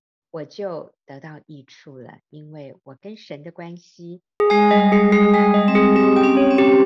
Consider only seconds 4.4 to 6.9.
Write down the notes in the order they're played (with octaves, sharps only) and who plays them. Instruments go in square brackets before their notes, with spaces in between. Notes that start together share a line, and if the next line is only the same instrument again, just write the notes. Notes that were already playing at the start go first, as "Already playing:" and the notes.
Already playing: [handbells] G#4
[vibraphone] G#3 [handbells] G#5
[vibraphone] G3 [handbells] D#5
[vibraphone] G#3 [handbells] G#4
[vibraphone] G#3 [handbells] G#4
[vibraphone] G3 [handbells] G#5
[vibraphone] G#3
[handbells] D#5
[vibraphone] C4
[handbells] G#4
[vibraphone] C4 [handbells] G4
[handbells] G5
[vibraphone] C#4
[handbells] C#5
[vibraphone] C4
[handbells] G4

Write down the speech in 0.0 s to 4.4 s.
我就得到益处了，因为我跟神的关系